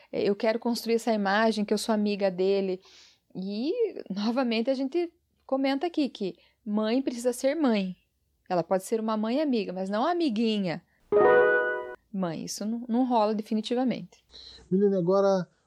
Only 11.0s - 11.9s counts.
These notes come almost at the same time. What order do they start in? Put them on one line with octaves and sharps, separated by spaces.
G#4 D#5 F#4 B4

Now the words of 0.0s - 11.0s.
eu quero construir essa imagem que eu sou amiga dele. E, novamente, a gente comenta aqui que Mãe precisa ser mãe. Ela pode ser uma mãe amiga, mas não amiguinha